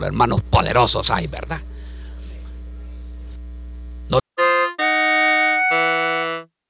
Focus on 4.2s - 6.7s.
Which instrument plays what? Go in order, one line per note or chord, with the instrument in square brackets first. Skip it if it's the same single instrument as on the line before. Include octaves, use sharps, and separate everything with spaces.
[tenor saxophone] F4 [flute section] C5 D#6
[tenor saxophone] D#4 [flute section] F#5
[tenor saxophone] E3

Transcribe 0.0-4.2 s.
los hermanos poderosos hay, ¿verdad? No